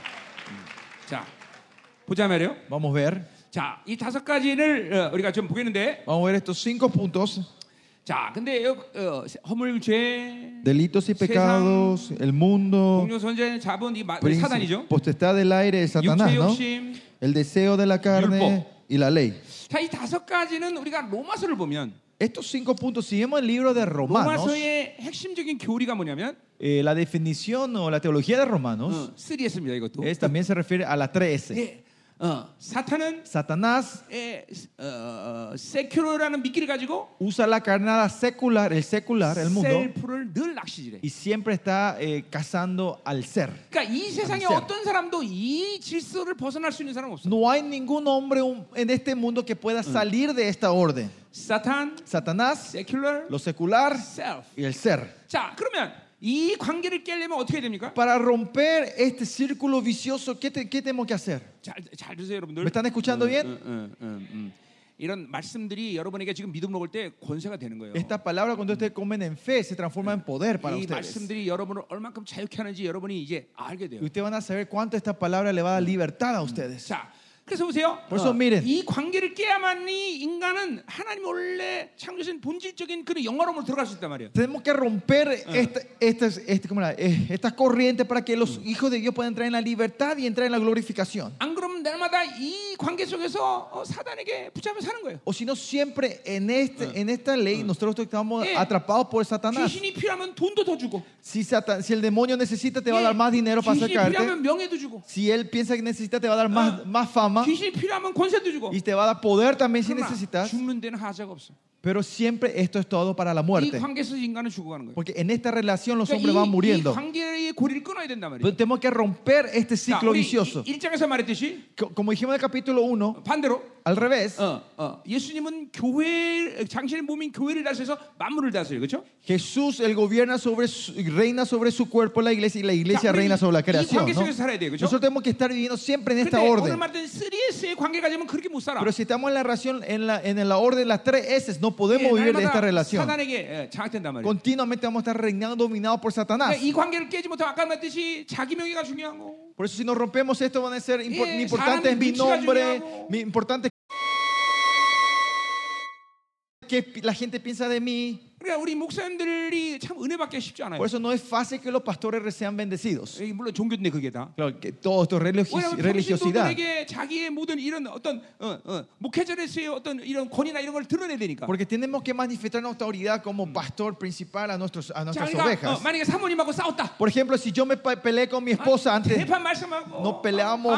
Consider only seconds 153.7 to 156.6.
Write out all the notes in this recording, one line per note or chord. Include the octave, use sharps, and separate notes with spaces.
C#6 B6